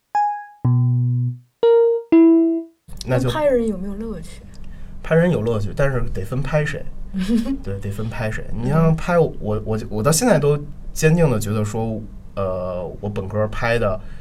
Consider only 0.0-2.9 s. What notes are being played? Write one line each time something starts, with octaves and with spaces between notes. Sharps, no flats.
G#5
B2
A#4
E4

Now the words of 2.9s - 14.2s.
那就拍人有没有乐趣？拍人有乐趣，但是得分拍谁。对，得分拍谁。你像拍我，我我我到现在都坚定的觉得说，呃，我本科拍的